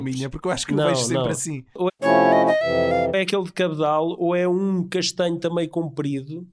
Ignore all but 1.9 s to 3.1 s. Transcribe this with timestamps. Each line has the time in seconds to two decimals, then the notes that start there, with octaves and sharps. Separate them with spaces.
2.02 C3 F3 A3 C#4 E4 C#5
2.32 D#5
2.47 D#5
2.61 F2 C3 E3 E5
2.91 F5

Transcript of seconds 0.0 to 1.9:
Sempre. minha? Porque eu acho que o Não, vejo sempre não. assim. Ou